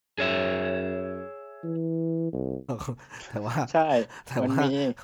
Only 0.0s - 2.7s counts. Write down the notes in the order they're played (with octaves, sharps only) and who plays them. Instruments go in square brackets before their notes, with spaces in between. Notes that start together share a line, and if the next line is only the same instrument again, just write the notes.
[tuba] F#2 [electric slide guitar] G#4 C#5 E5
[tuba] E3
C2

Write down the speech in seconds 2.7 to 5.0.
แต่ว่าใช่แต่มันว่ามี